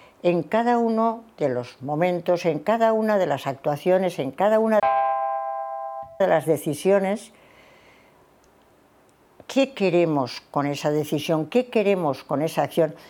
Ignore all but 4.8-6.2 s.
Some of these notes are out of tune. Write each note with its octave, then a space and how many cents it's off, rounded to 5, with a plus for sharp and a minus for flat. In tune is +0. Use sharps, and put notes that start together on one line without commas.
E5 +0 G5 +25 C6 -20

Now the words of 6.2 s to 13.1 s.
de las decisiones, ¿Qué queremos con esa decisión? ¿Qué queremos con esa acción?